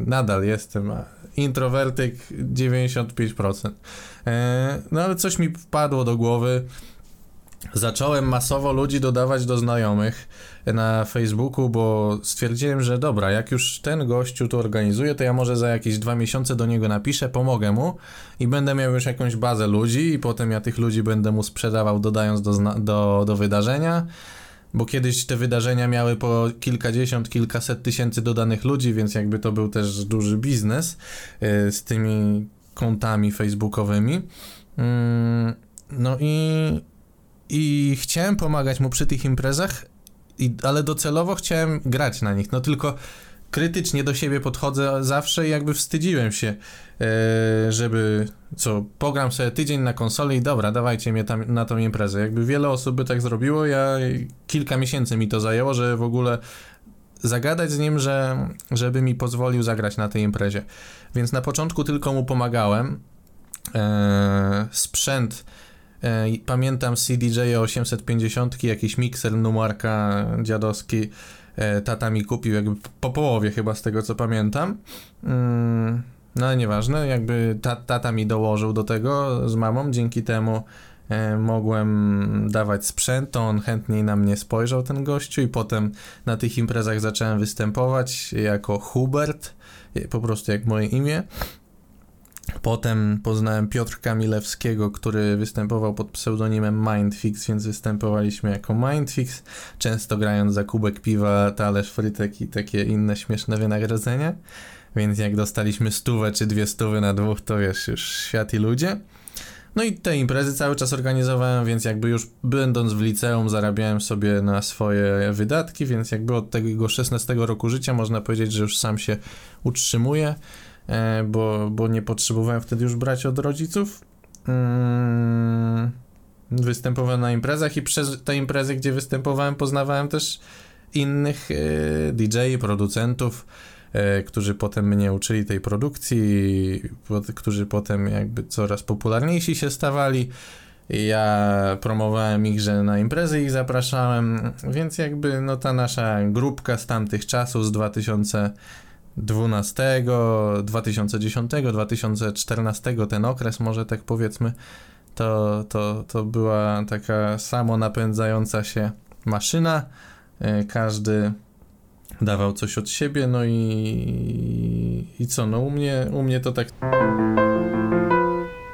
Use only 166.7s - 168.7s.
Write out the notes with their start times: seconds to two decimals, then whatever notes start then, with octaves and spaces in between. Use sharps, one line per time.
166.82 C3
166.93 C5
167.00 A2 B4
167.19 A2
167.37 A2 C5
167.56 F3
167.73 A2
167.92 F3
168.10 F3 B4